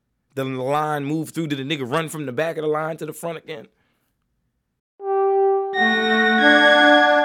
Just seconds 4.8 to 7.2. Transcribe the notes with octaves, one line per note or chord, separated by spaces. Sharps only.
G4
A3 F#5 A#6
D4 G#6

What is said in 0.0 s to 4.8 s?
Then the line moved through, did the nigga run from the back of the line to the front again?